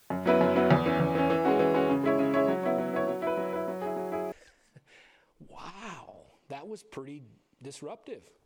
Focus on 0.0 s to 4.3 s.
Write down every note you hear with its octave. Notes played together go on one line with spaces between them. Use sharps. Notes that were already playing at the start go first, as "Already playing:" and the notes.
F#2
F#3 B3 E4 B4
F#2
F#3 B3 E4 B4
E2
E3 C#4
E2
E3 C#4
E3
G#3 C#4 F#4
E3
G#3 C#4 F#4
C#3
G#3 E4 C#5
C#3
G#3 E4 C#5
F#3
B3 E4 C#5
F#3
B3 E4 C#5
F#3
E4 B4
F#3
E4 B4
F#3
E4 G#4
F#3
E4 G#4